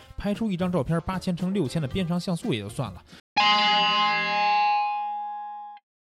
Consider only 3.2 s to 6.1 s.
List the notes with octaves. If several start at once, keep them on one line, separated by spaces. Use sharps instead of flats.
G#5 C6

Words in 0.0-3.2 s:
拍出一张照片八千乘六千的边长像素也就算了，